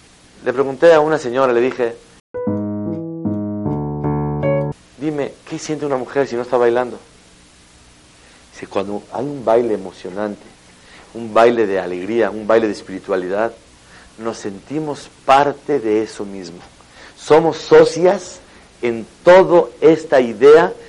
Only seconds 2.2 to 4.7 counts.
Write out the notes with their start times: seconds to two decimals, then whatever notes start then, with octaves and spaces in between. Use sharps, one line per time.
2.34 B4
2.47 G#2
2.86 E3
3.25 G#2
3.65 D2
4.04 D2
4.43 D2 C#5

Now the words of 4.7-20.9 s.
dime, ¿qué siente una mujer si no está bailando? Dice, cuando hay un baile emocionante, un baile de alegría, un baile de espiritualidad, nos sentimos parte de eso mismo. Somos socias en toda esta idea